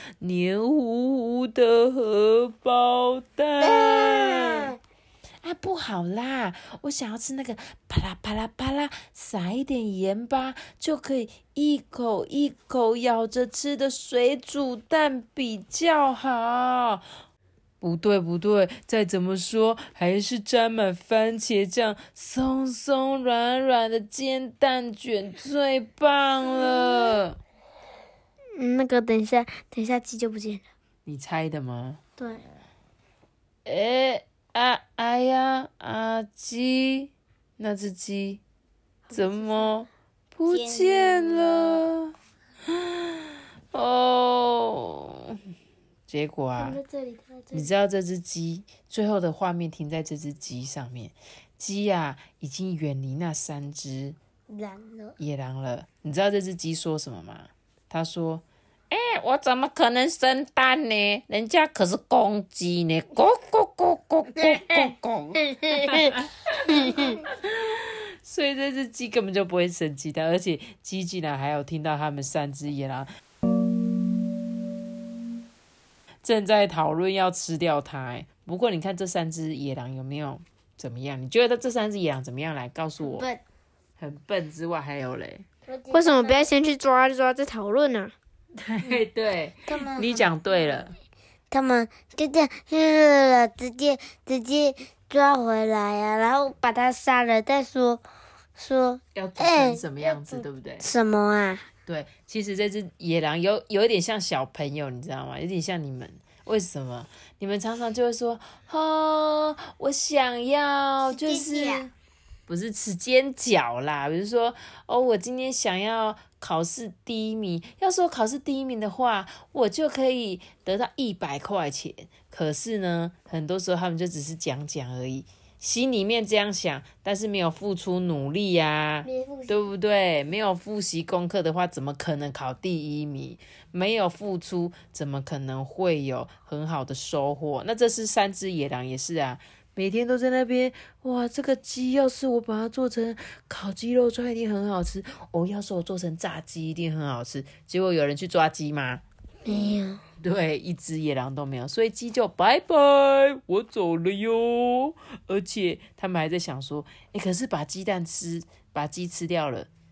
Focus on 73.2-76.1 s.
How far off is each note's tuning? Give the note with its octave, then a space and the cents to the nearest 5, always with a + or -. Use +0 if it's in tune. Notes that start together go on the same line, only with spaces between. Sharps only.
F#3 +0 A#3 +0 D5 -25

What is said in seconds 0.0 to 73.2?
黏糊糊的荷包蛋。啊，不好啦！我想要吃那个啪啦啪啦啪啦，撒一点盐巴就可以一口一口咬着吃的水煮蛋比较好。不对不对，再怎么说还是沾满番茄酱、松松软软的煎蛋卷最棒了。那个，等一下，等一下，鸡就不见了。你猜的吗？对。哎。啊！哎呀！啊鸡，那只鸡怎么不见了？哦，结果啊，你知道这只鸡最后的画面停在这只鸡上面，鸡呀已经远离那三只野狼了。你知道这只鸡说什么吗？他说。哎，我怎么可能生蛋呢？人家可是公鸡呢！咕咕咕咕咕咕咕。所以这只鸡根本就不会生鸡蛋，而且鸡竟然还有听到他们三只野狼